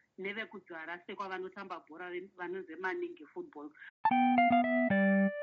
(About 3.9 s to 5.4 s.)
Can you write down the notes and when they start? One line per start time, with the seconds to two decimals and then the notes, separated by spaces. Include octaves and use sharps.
4.05 A5
4.11 B3 G5
4.38 F5
4.50 B3 F5
4.64 E5
4.90 G3 D5